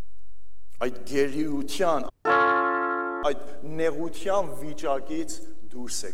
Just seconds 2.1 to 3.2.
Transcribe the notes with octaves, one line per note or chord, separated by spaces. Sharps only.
C#4 F4 A4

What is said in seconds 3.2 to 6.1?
այդ նեղության վիճակից դուրս է